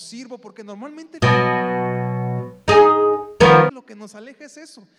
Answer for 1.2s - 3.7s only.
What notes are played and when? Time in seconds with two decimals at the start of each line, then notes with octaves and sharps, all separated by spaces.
1.22 B2 F#3
2.68 D#4 G#4
3.40 D#3 F3 B3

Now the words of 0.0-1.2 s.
sirvo, porque normalmente